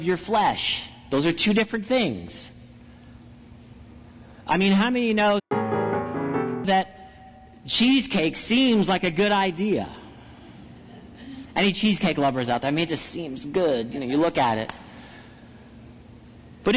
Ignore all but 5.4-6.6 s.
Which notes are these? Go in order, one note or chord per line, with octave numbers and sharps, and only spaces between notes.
A2 G#4 A#4
E3 G3 G#4 A#4
E2
C#3 E3
B2 G4 A4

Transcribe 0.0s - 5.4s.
your flesh. Those are two different things. I mean, how many know